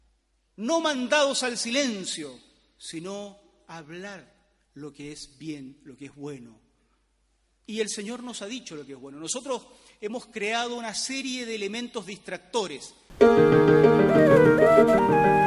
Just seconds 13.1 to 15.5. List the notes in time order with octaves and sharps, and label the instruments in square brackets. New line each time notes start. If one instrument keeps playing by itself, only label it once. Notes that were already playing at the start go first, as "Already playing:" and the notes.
[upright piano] A#3 [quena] G#4
[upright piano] D#3
D#3
D#3
A#3
G3
[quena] E5
[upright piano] D#3 [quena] D#5
[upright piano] D#3 [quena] C#5
[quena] B4
[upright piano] D#3 [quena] A#4
[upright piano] A#3 [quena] D#5
[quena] E5
[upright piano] A#3
[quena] E5
[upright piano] G3
[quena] A#5
[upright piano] D#3 [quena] A#5
[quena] G#5
[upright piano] G3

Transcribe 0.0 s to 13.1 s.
no mandados al silencio, sino hablar lo que es bien, lo que es bueno. Y el Señor nos ha dicho lo que es bueno. Nosotros hemos creado una serie de elementos distractores,